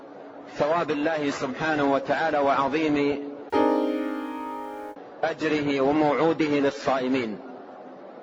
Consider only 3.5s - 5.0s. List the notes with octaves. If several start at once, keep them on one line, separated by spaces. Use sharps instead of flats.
C4 D4 D#4 G#4 A#4